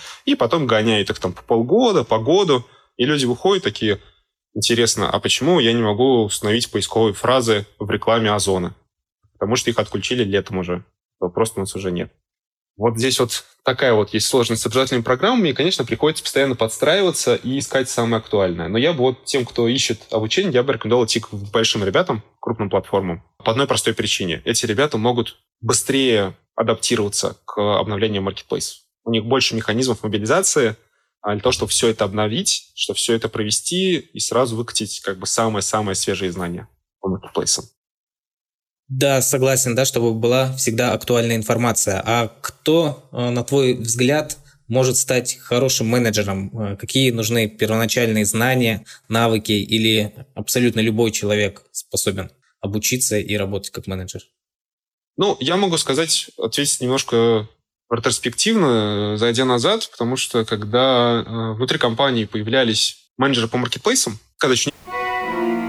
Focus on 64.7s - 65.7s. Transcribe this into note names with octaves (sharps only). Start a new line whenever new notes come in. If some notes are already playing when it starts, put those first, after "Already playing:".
F#4 B4
F3 A#3 E4 F4